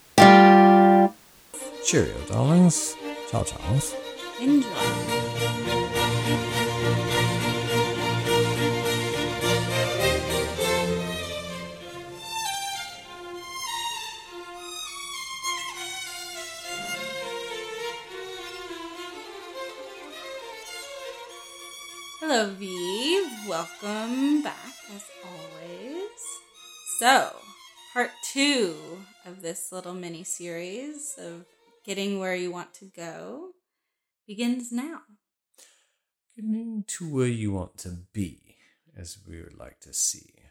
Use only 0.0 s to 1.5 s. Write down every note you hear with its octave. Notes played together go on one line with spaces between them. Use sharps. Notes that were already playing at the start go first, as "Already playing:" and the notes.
G3 F4 G4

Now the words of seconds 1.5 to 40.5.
Cheerio, darlings. Ciao, ciao. Enjoy. Hello, Vive. Welcome back as always. So, part two of this little mini series of getting where you want to go begins now. Getting to where you want to be, as we would like to see